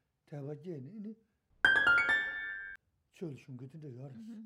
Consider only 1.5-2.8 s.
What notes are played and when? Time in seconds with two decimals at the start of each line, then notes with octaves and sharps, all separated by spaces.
1.65 G6
1.76 G#6
1.87 F6
1.98 C#7
2.09 A6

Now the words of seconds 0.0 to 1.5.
대바제는